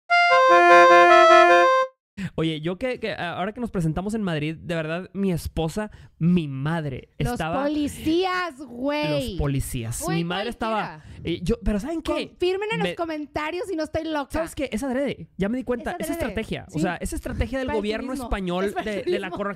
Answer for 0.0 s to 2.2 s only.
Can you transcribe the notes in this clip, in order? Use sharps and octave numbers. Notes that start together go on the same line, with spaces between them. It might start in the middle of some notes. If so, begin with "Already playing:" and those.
F5
C5
F4
C5
F4
E5
F4
C5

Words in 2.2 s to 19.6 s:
Oye, yo que, ahora que nos presentamos en Madrid, de verdad, mi esposa, mi madre, los policías güey. Los policías. Mi madre estaba. Eh, yo, pero ¿saben qué? Confirmen en los comentarios si no estoy loca. ¿Sabes qué? Es adrede. Ya me di cuenta. Es, estrategia. O sea, es estrategia del gobierno español de, la corra.